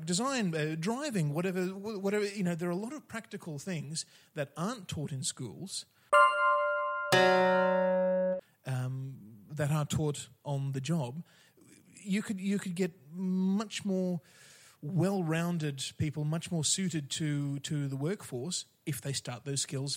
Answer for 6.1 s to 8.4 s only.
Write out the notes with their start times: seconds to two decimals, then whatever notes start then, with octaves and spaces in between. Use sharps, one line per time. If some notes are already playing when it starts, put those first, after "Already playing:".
6.13 D5 C6 F6
7.12 F#3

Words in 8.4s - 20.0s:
um, that are taught on the job. You could you could get much more well-rounded people, much more suited to to the workforce if they start those skills